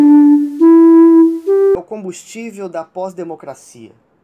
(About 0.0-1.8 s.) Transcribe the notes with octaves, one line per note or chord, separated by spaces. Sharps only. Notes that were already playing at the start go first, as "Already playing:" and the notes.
Already playing: D4
E4
G4